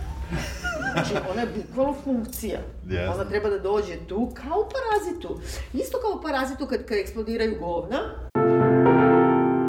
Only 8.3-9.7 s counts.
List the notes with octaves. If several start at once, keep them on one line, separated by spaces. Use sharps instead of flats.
C3 F4 A4
C3 F4 A4
E3 G4 A#4
F4 A4